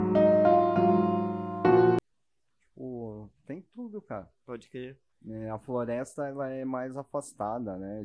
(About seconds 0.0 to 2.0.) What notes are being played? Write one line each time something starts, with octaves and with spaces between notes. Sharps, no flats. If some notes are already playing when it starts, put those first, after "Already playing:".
Already playing: G#2 F#3
D#4
F4
G#2 F#3 F4
A#2 F3 F#4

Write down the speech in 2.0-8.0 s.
Tipo, tem tudo, cara. Pode crer. É, a floresta, ela é mais afastada, né?